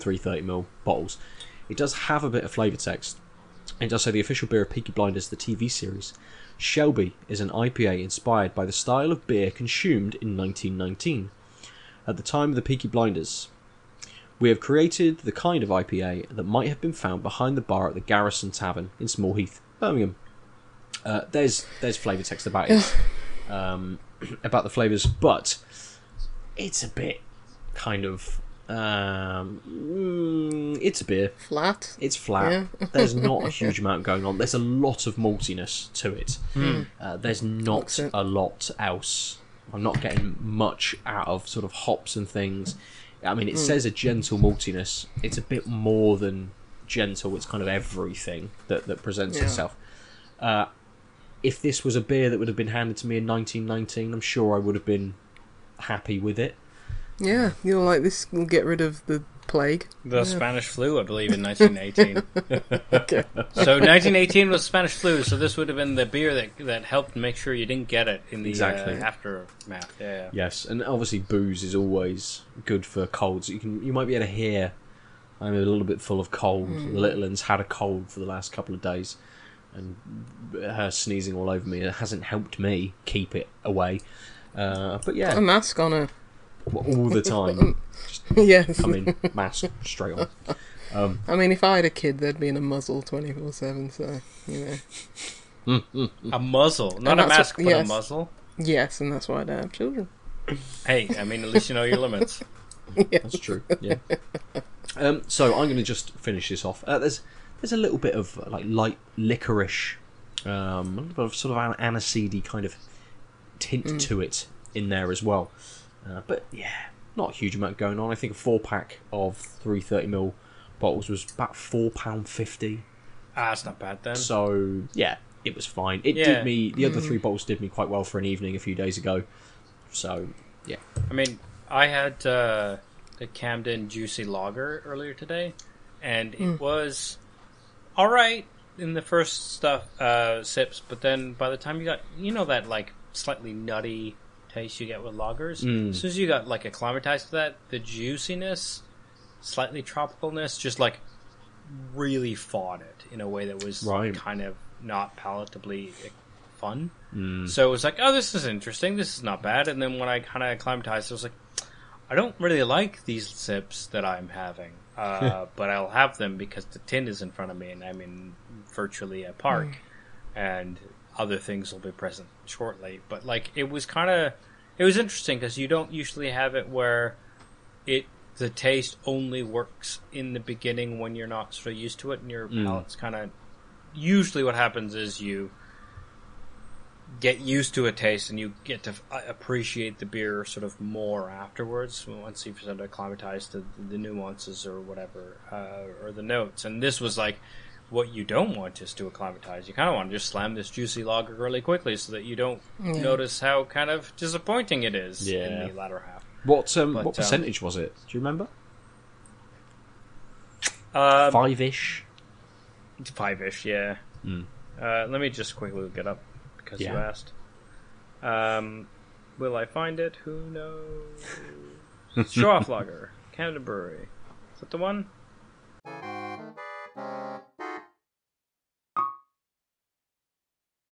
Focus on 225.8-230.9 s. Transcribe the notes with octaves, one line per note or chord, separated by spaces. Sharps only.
C#3 E3 A4 G#5
G#2 F#4 G5 C6
D#3 A3
G#4 B4 D5
C3 G#3 C4 C#4
D#4 F4 F#4 G#4 A4 D#5
C#6 D#6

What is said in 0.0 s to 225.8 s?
three thirty ml bottles. It does have a bit of flavour text. It does say the official beer of Peaky Blinders, the TV series. Shelby is an IPA inspired by the style of beer consumed in 1919. At the time of the Peaky Blinders, we have created the kind of IPA that might have been found behind the bar at the Garrison Tavern in Small Heath, Birmingham. Uh, there's there's flavour text about it, um, about the flavours, but it's a bit kind of um, mm, it's a beer. Flat. It's flat. Yeah. There's not a huge amount going on. There's a lot of maltiness to it. Uh, there's not a lot else. I'm not getting much out of sort of hops and things. I mean, it says a gentle maltiness. It's a bit more than gentle. It's kind of everything that, that presents Yeah. itself. Uh, if this was a beer that would have been handed to me in 1919, I'm sure I would have been happy with it. Yeah, you're like this will get rid of the plague. the Spanish flu, I believe, in 1918. Okay. so 1918 was Spanish flu, so this would have been the beer that that helped make sure you didn't get it in the Exactly. uh, aftermath. Yeah, yeah. Yes, and obviously booze is always good for colds. You can you might be able to hear I'm a little bit full of cold. The little one's had a cold for the last couple of days, and her sneezing all over me. It hasn't helped me keep it away. Uh, but yeah. A mask on her. All the time, yes. come in mask straight on. I mean, if I had a kid, they'd be in a muzzle 24 7, so, you know. A muzzle, not a mask, what- but a muzzle. Yes, and that's why I don't have children. Hey, I mean, at least you know your limits. That's true. Yeah. Um, so I'm going to just finish this off. Uh, there's there's a little bit of uh, like light licorice, um, a little bit of sort of an aniseedy kind of tint to it in there as well. Uh, but yeah, not a huge amount going on. I think a four pack of 330 ml bottles was about four pound fifty. Ah, it's not bad then. So yeah, it was fine. It Yeah. did me. The other three bottles did me quite well for an evening a few days ago. So yeah, I mean, I had uh, the Camden Juicy Lager earlier today, and it was all right in the first stuff uh, sips, but then by the time you got, you know, that like slightly nutty taste you get with lagers. Mm. As soon as you got like acclimatized to that, the juiciness, slightly tropicalness, just like really fought it in a way that was Right. kind of not palatably fun. Mm. So it was like, oh, this is interesting. This is not bad. And then when I kind of acclimatized, I was like, I don't really like these sips that I'm having, uh, but I'll have them because the tin is in front of me and I'm in virtually a park, and other things will be present shortly. But like, it was kind of, it was interesting because you don't usually have it where it the taste only works in the beginning when you're not sort of used to it and your Mm. palate's kind of. Usually, what happens is you get used to a taste and you get to uh, appreciate the beer sort of more afterwards once you've sort of acclimatized to the nuances or whatever uh, or the notes. And this was like what you don't want is to acclimatize. You kind of want to just slam this juicy lager really quickly so that you don't Yeah. notice how kind of disappointing it is Yeah. in the latter half. what um, But, what um, percentage was it? Do you remember? Um, Five ish. Five ish, yeah. Mm. Uh, let me just quickly look it up because you asked. Um, will I find it? Who knows? Show off lager, Canada Brewery. Is that the one?